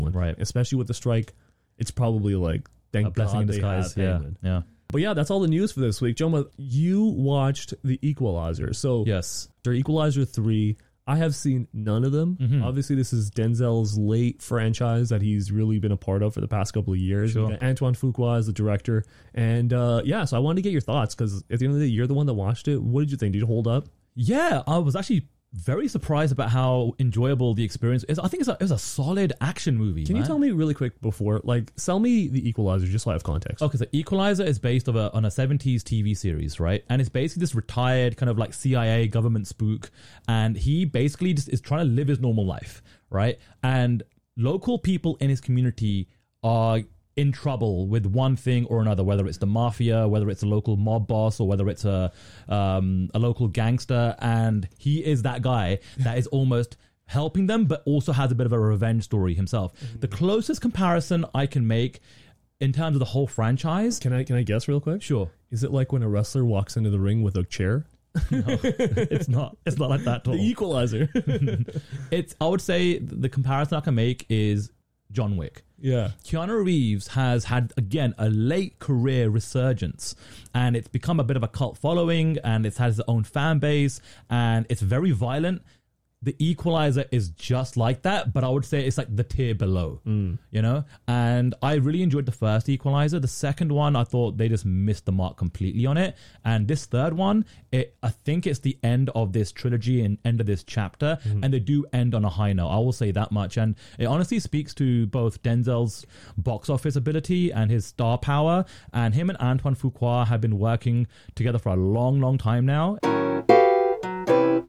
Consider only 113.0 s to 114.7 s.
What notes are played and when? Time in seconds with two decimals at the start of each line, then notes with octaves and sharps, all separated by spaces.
113.03 A2 D#3 F#3 C#4 E4 A#4
113.49 F#4 G4 A4 B4 F5
114.03 F#3
114.27 C3 E3 C#4 E4 G4 B4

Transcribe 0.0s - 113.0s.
one. Right. especially with the strike. It's probably like thank a blessing God in they disguise. have Yeah. Penguin. Yeah. But yeah, that's all the news for this week. Joma, you watched The Equalizer. So Yes. after Equalizer 3, I have seen none of them. Mm-hmm. Obviously, this is Denzel's late franchise that he's really been a part of for the past couple of years. Sure. Antoine Fuqua is the director. And uh, yeah, so I wanted to get your thoughts because at the end of the day, you're the one that watched it. What did you think? Did it hold up? Yeah, I was actually very surprised about how enjoyable the experience is. I think it's a, it was a solid action movie. Can you tell me really quick before, like, sell me The Equalizer just so I have context? Okay, so Equalizer is based of a, on a 70s TV series, right? And it's basically this retired kind of like CIA government spook. And he basically just is trying to live his normal life, right? And local people in his community are in trouble with one thing or another, whether it's the mafia, whether it's a local mob boss, or whether it's a um, a local gangster. And he is that guy that is almost helping them, but also has a bit of a revenge story himself. The closest comparison I can make in terms of the whole franchise. Can I can I guess real quick? Sure. Is it like when a wrestler walks into the ring with a chair? no, it's not. It's not like that at all. The Equalizer. It's. I would say the comparison I can make is John Wick. yeah. Keanu Reeves has had again a late career resurgence, and it's become a bit of a cult following, and it's had its own fan base, and it's very violent. The Equalizer is just like that, but I would say it's like the tier below, mm. you know. And I really enjoyed the first Equalizer. The second one, I thought they just missed the mark completely on it. And this third one, it I think it's the end of this trilogy and end of this chapter, mm-hmm. and they do end on a high note. I will say that much, and it honestly speaks to both Denzel's box office ability and his star power. And him and Antoine Fuqua have been working together for a long, long time now.